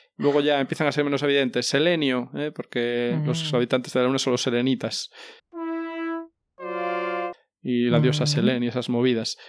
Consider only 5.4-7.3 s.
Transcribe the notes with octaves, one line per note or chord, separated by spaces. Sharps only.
E4
F#3 F4 C5 D5 F5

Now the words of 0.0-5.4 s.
Luego ya empiezan a ser menos evidentes. Selenio, ¿eh? porque los habitantes de la Luna son los selenitas.